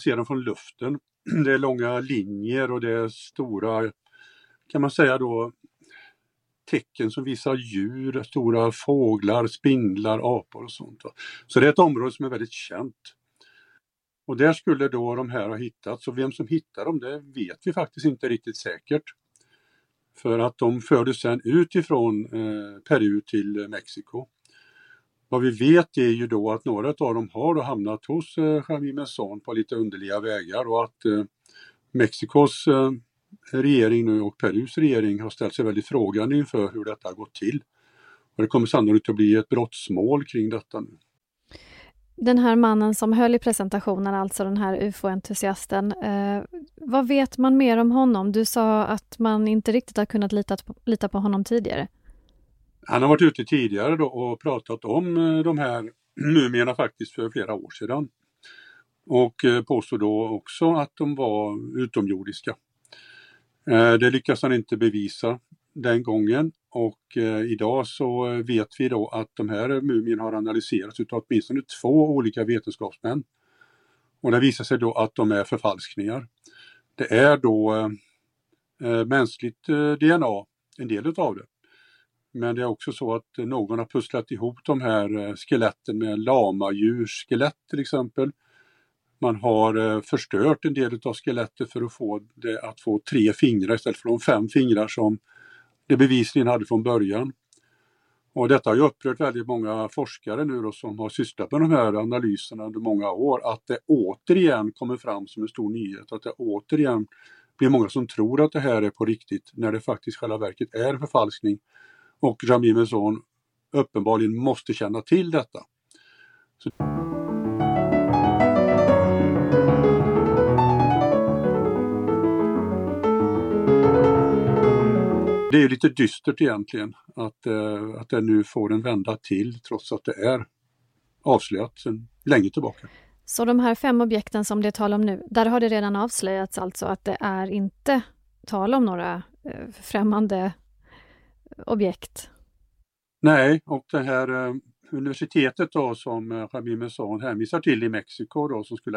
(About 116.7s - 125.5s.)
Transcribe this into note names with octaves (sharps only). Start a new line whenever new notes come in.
D2
E3
D4
A3
A2
D2 F#5
F#3 E5
D3 E5
E1
G#5
G#2 F#5
B3 E5
F#3 D5
G#1 E5
D5
F#2 C#5
F#3
D3
F#1
C#3 B4
D2
G#3 G#4
D2
G#4
E2 A4
A4
E1
B4
B2
A5
E1
G#5
D3 G#5
F#5
E4
D5
A3 C#5
D2
F#3 B4
A4
G#2
G#4
B3
G#2
E3 A4
E4
A3 G#4
F#2
F#3
D4
A3 A4
G#2
E2
G#3
C#3 G#4
E1 A4
B4
C#3 A4
C#2
G#3
C#2
A4
B2 G#4
A3
F#3
E2
G#4